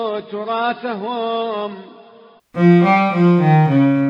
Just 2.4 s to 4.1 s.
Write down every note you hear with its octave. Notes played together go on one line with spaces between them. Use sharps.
F3
G3
F3
D#3
C#3